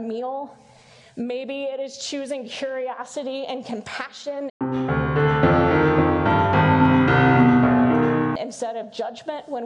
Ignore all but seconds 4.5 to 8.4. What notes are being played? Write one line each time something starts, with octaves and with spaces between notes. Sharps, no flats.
C3
D2
D3
F2
D#3
F2
G2
G#1
C3
C2
B2
B1
D#3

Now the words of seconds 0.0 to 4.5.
meal. Maybe it is choosing curiosity and compassion